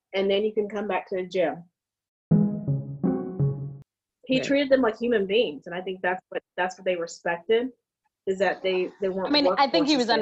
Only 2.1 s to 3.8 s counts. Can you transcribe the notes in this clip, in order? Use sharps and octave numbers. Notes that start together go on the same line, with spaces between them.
E3 G#3
C#3
F#3 C4 F#4
C#3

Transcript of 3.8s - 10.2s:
He Right. treated them like human beings and I think that's what that's what they respected is that they they weren't I mean, I think he was to him.